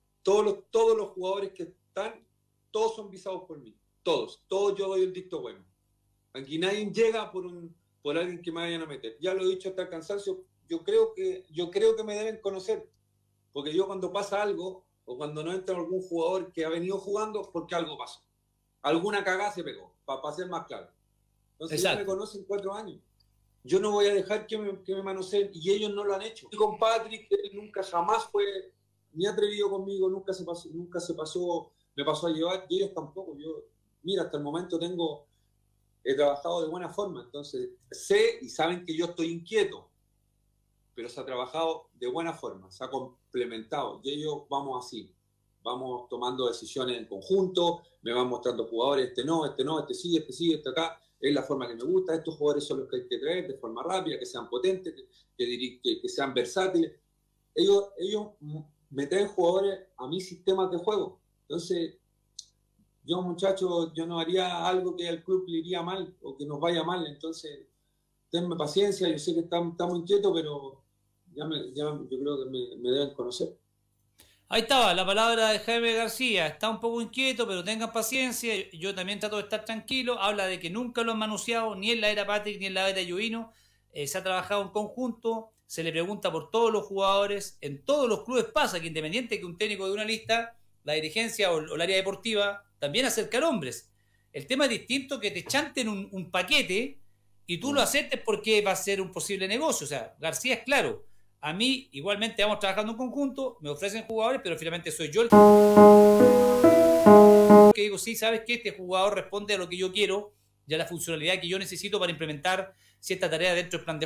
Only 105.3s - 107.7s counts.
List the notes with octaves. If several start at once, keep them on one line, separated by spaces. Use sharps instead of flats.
G#3
G#3
B3
E4
G#3
G#3